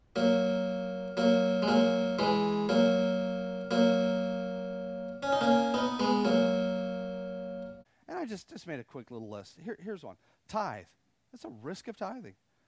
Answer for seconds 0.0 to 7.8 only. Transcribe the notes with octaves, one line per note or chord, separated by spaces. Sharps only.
F#3 A#3
F#3 A#3
G#3
F#3 A#3
E3 G#3
F#3 A#3
F#3 A#3
C#4
D#4
A#3 C#4
B3 D#4
G#3 B3
F#3 A#3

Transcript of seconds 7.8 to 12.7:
And I just, just made a quick little list. Here, here's one tithe. That's a risk of tithing.